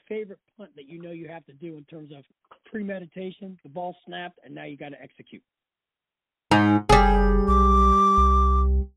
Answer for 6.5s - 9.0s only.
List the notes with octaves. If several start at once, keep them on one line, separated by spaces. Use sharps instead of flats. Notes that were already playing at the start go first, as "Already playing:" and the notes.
G#2 D#4
F#1 G3 G#4
B1 D6
C2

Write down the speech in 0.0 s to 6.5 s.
favorite punt that you know you have to do in terms of premeditation, the ball snapped, and now you got to execute?